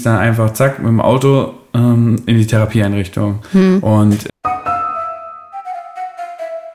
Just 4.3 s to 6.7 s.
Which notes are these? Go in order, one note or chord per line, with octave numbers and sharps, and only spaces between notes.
F#5 D#6
F5 E6
E5
G5
F#5
F5
F#5
F5
E5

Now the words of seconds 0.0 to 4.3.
dann einfach zack mit dem Auto ähm, in die Therapieeinrichtung. Hm. Und